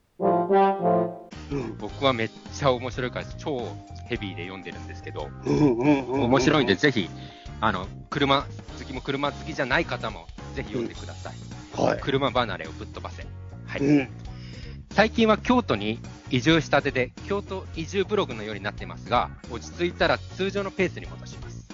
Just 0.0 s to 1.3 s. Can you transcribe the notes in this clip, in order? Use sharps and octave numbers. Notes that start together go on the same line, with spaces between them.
A2 F3 G3
G3
A2 F3